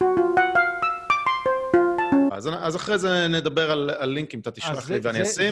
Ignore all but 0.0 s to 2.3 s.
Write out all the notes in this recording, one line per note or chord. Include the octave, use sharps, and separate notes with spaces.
F#4
F4
F#5
F5
E6
D6
C6
C5
F4
A5
C#4